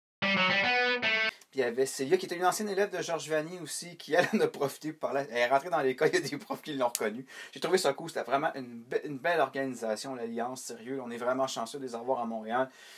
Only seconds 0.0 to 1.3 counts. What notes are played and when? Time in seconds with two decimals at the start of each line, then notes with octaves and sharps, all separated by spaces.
0.23 G3
0.37 F#3
0.50 G3
0.64 B3
1.03 A3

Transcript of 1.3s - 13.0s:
puis il y avait Célia, qui était une ancienne élève de Georges Vanier aussi, qui elle en a profité pour parler. Elle est rentrée dans l'école, il y a des profs qui l'ont reconnue. J'ai trouvé ça cool. C'était vraiment une, une belle organisation, l'Alliance, sérieux. On est vraiment chanceux de les avoir à Montréal.